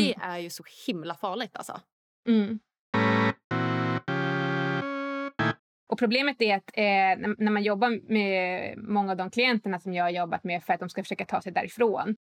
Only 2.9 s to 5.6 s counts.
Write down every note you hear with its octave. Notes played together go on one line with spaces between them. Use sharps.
A2 G3 A3 C#4 B4 A#5
A#2 E3 C4 F#4
C#3 F3 G4
C#4
A#2 D#3 A3 E4 G5 G#5